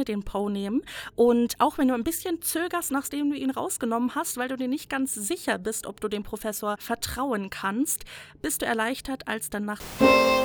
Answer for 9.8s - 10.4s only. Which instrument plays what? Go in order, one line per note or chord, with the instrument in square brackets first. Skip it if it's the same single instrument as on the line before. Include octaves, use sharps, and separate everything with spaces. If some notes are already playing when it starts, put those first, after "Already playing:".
[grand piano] A3 C4 G4 A#4 D5 [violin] C5